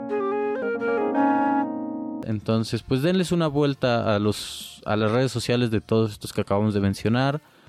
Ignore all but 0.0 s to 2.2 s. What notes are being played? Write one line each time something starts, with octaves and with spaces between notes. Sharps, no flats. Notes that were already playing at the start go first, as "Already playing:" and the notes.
Already playing: A#3 C#4
G#4
G4
G#4
C5
G#3 C4 A#4
A#3 C#4
A#4
A#3 C#4
C4 D#4 G#4
C4 C#4 D#4